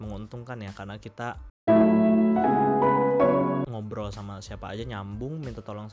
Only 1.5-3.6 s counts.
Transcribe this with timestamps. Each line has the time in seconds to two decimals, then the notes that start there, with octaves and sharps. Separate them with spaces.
1.67 A2 F#3 A3 E4 E5
2.36 F#5
2.44 C#3 G#3 B3 G#4 G#5
2.82 B4 B5
3.20 C#3 F#3 B3 C#5 C#6